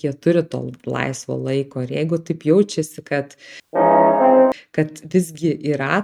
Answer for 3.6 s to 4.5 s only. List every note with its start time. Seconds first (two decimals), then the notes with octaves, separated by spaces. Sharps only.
3.74 E3 F3 G#3 C#4 D#4 E4
4.20 C4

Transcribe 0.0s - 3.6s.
jie turi to laisvo laiko. Ir jeigu taip jaučiasi, kad,